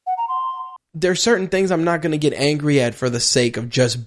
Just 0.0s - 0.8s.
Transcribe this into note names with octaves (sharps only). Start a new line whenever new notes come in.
F#5
A#5
C6